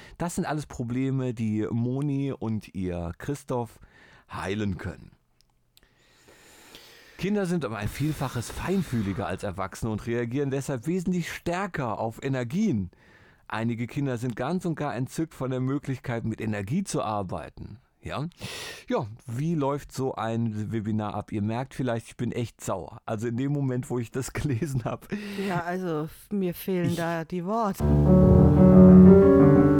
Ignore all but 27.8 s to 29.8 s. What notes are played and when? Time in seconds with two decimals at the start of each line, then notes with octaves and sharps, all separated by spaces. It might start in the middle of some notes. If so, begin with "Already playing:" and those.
Already playing: D2
27.89 D3
28.06 F#3
28.22 E1
28.39 D3
28.56 F#3
28.72 F#2
28.89 F#2
29.06 G3
29.22 C#4
29.40 D3
29.56 D3